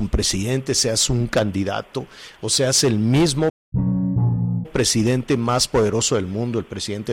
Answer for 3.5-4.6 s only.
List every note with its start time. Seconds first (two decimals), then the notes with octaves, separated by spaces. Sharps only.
3.74 B2 F#3 C#4
4.15 A#2 F3 B3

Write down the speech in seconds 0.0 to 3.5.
un presidente, seas un candidato, o seas el mismo